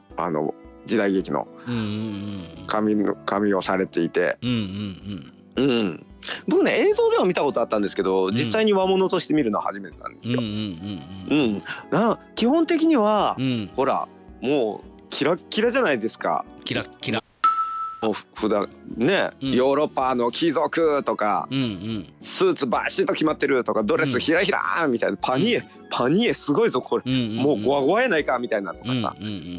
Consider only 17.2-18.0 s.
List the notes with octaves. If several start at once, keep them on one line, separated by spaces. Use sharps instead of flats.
E6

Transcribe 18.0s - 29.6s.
もう普段ね、うん。ヨーロッパの貴族とかうんうん。スーツバシッと決まってるとかドレスひらひらみたいなパニエ、パニエすごいぞこれ、うんもうゴワゴワやないかみたいなとかさ、うんうんうん。